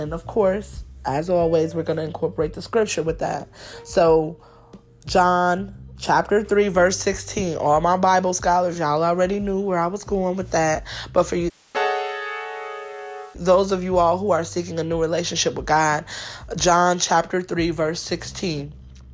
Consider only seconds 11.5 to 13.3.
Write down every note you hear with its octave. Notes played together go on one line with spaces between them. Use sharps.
G#4 A4 C#5 D#5 F#5 A5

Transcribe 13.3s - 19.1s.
those of you all who are seeking a new relationship with god john chapter 3 verse 16